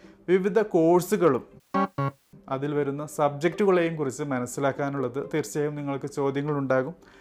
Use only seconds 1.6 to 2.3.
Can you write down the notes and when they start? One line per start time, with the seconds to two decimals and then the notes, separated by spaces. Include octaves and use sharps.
1.74 G3 C#4
1.98 C#3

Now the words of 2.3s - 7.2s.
അതിൽ വരുന്ന സബ്ജക്റ്റുകളെയും കുറിച്ച് മനസ്സിലാക്കാനുള്ളത് തീർച്ചയായും നിങ്ങൾക്ക് ചോദ്യങ്ങളുണ്ടാകും.